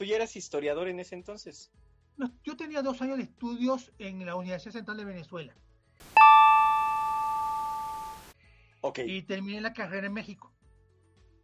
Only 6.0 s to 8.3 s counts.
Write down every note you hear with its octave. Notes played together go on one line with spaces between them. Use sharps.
A5 D6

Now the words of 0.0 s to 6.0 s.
ya eras historiador en ese entonces. No, yo tenía dos años de estudios en la Universidad Central de Venezuela.